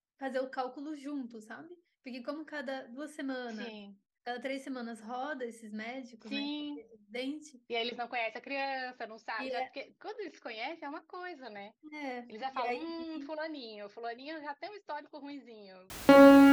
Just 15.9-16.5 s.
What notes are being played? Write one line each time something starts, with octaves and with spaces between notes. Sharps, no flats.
C#4